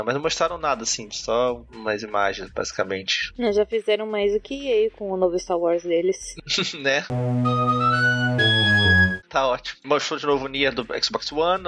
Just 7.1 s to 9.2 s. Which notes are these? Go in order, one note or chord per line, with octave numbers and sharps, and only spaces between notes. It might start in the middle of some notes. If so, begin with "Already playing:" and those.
Already playing: B2
D#6
D#6
E6
F#6
A2 G#6
G#2
F#2